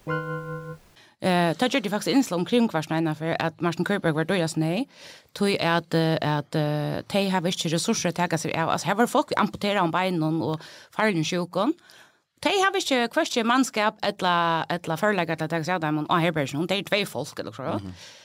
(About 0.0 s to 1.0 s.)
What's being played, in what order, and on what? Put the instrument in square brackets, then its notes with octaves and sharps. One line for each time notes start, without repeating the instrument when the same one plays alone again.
[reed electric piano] D#3 B4 C6 F6 F#6